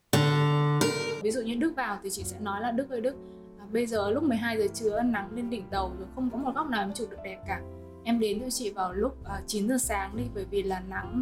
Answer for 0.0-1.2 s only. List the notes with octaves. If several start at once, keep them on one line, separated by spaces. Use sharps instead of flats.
D3
A#4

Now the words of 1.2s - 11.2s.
Ví dụ như Đức vào thì chị sẽ nói là Đức ơi Đức à, bây giờ lúc 12 giờ trưa nắng lên đỉnh đầu rồi không có một góc nào em chụp được đẹp cả em đến cho chị vào lúc uh, 9 giờ sáng đi bởi vì là nắng